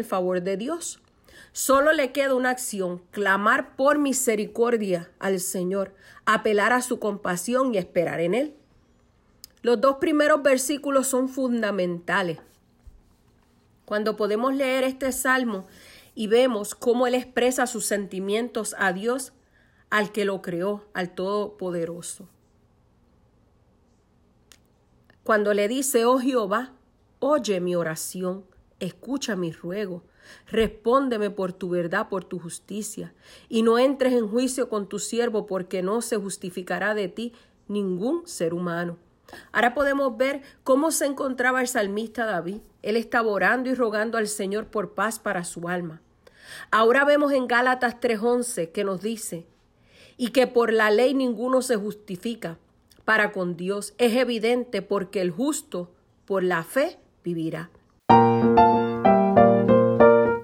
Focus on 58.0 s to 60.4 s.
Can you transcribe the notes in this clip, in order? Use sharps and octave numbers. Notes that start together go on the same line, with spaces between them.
A#2 G5 A#5
A#2
F5 A5
A#3
G3 E5 G5
A#2 D5 F5
A#2 C5
A#2 A#4 D5
A#4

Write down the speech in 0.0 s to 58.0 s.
el favor de Dios. Solo le queda una acción, clamar por misericordia al Señor, apelar a su compasión y esperar en Él. Los dos primeros versículos son fundamentales. Cuando podemos leer este salmo y vemos cómo él expresa sus sentimientos a Dios, al que lo creó, al Todopoderoso. Cuando le dice, oh Jehová, oye mi oración, escucha mi ruego, respóndeme por tu verdad, por tu justicia, y no entres en juicio con tu siervo, porque no se justificará de ti ningún ser humano. Ahora podemos ver cómo se encontraba el salmista David. Él estaba orando y rogando al Señor por paz para su alma. Ahora vemos en Gálatas 3:11 que nos dice, y que por la ley ninguno se justifica para con Dios. Es evidente porque el justo por la fe vivirá.